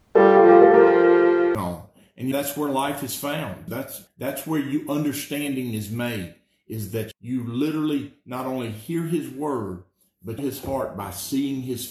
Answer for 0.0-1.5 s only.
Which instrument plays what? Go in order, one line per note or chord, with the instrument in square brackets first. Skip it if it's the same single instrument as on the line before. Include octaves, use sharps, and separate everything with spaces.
[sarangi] G3 [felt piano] F4 A4
[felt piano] F4
[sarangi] F3 [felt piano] G4
[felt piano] A4
[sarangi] F3 [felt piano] G4 A#4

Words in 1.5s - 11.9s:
on. And that's where life is found. That's, that's where you understanding is made, is that you literally not only hear his word, but his heart by seeing his